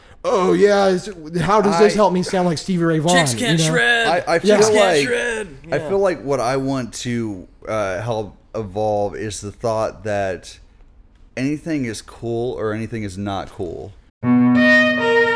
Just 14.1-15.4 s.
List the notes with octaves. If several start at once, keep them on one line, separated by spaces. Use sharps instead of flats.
B2
D#5
A#4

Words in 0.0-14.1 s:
oh yeah, is, how does this help me sound like Stevie Ray Vaughan? Chicks can't you know? shred. I, I feel Yeah. Like shred. I feel like what I want to uh, help evolve is the thought that anything is cool or anything is not cool